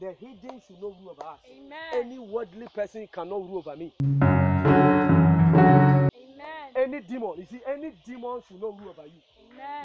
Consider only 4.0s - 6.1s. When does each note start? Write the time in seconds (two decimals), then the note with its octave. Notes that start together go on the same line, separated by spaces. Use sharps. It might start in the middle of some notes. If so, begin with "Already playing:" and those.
Already playing: C#3
4.22 F#2
4.65 D3 F#3 C#4 F#4
5.09 F#2 E3
5.39 E3
5.53 D3 F#3 C#4 F#4
5.68 C#3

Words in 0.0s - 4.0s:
The hidden should not rule over us. Amen. Any worldly person cannot rule over me.